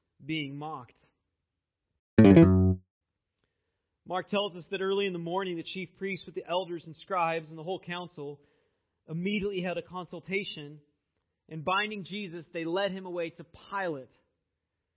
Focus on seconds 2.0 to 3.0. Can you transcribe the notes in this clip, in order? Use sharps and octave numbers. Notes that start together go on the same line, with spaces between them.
A2
G2
F#2
E3
F#2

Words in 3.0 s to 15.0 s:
Mark tells us that early in the morning, the chief priests with the elders and scribes and the whole council immediately had a consultation, and binding Jesus, they led him away to Pilate.